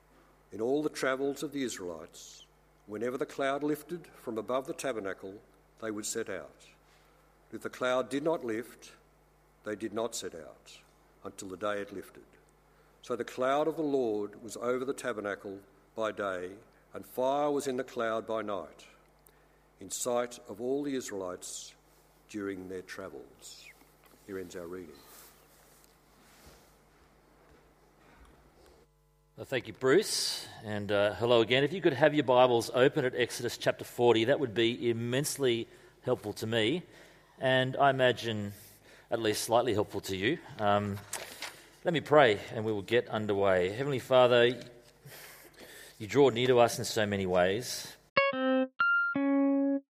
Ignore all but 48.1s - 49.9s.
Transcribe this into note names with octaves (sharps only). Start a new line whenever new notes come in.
C#5
C4
F6
C#4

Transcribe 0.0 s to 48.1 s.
In all the travels of the Israelites, whenever the cloud lifted from above the tabernacle, they would set out. If the cloud did not lift, they did not set out until the day it lifted. So the cloud of the Lord was over the tabernacle by day and fire was in the cloud by night, in sight of all the Israelites during their travels. Here ends our reading. Well, thank you, Bruce, and uh, hello again. If you could have your Bibles open at Exodus chapter 40, that would be immensely helpful to me, and I imagine at least slightly helpful to you. Um, let me pray, and we will get underway. Heavenly Father, you draw near to us in so many ways.